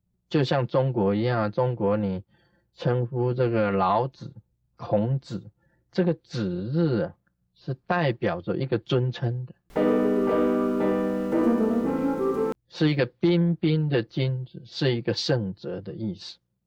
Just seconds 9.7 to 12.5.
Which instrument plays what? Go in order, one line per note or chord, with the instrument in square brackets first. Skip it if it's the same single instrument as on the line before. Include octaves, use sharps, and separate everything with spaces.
[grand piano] G3 B3 D#4 [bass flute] G#4
[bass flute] A4
G#4
G4
[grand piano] G3 B3 D#4
G3 B3 D#4
[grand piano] G3 B3 D#4 [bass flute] E4
[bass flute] A#3
A3
A#3
[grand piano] E3 A3 C4 [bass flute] C#4
[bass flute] C#4
G4
[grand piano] E3 A3 C4 [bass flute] A4